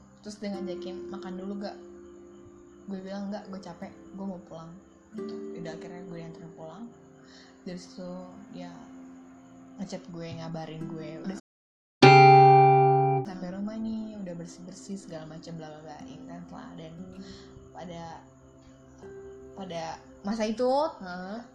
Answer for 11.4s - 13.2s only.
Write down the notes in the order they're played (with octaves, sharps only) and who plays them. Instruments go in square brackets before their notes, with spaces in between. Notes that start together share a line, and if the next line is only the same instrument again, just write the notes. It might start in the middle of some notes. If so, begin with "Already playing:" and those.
[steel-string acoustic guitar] C#3 G4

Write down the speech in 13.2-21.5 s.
sampai rumah nih udah bersih bersih segala macam bla bla bla intens lah dan pada pada masa itu Hah?